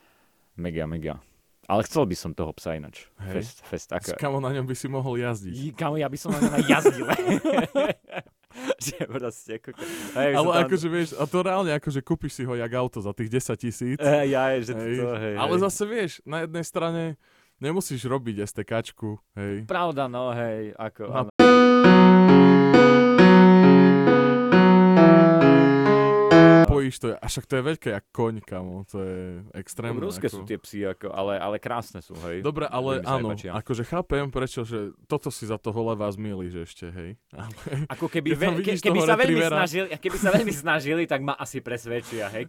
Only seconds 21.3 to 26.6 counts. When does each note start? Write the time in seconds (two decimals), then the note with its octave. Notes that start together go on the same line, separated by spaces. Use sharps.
21.39 B3
21.84 F#3
22.28 C#3
22.74 B3
23.18 F#3
23.63 C#3
24.07 B3
24.52 F#3
24.97 E3
25.41 C#3
25.86 G#3
26.31 E3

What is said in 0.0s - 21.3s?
Mega, mega. Ale chcel by som toho psa ináč. Hej. Fest, fest, ako... Kamo na ňom by si mohol jazdiť. Kamo, ja by som na ňom aj jazdil. že proste, ako... Hej, Ale tam- akože vieš, a to reálne akože kúpiš si ho jak auto za tých 10 tisíc. Eh, ja, že Hej. to, hej, Ale hej. zase vieš, na jednej strane nemusíš robiť STKčku, hej. Pravda, no hej, ako, áno.